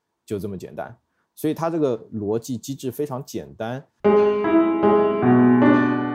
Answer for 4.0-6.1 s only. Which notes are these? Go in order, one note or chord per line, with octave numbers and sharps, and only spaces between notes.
G#3
E4
G#3
B2
D4